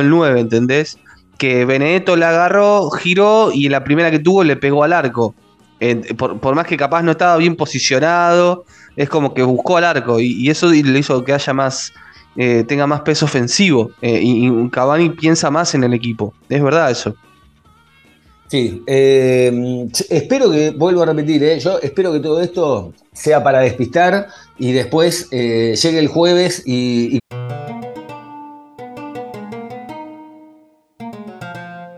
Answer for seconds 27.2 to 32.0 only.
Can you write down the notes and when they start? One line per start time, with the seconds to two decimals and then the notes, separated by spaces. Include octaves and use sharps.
27.31 B2
27.49 D3
27.67 A#3
27.82 B3
27.96 D#4
28.09 D4
28.79 B3
28.97 D4
29.15 B3
29.34 G#3
29.52 A#3
29.70 B3
29.89 D#4
31.00 A#3
31.13 G#3
31.27 F#3
31.41 F3
31.55 F3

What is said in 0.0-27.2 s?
del 9, ¿entendés? Que Benedetto la agarró, giró y la primera que tuvo le pegó al arco. por, más que capaz no estaba bien posicionado, es como que buscó al arco y, eso le hizo que haya más, eh, tenga más peso ofensivo. Eh, y, Cavani piensa más en el equipo. Es verdad eso. Sí, eh, espero que, vuelvo a repetir, yo espero que todo esto sea para despistar y después llegue el jueves y,